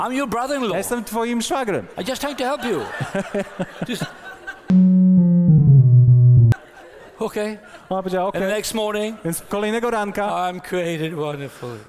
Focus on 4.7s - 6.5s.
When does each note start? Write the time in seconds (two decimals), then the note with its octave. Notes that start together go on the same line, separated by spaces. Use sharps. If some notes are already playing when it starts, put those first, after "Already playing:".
Already playing: F#3
5.17 F3
5.48 D#3
5.58 D3
5.67 C#3
5.78 B2
6.07 B2
6.37 A#2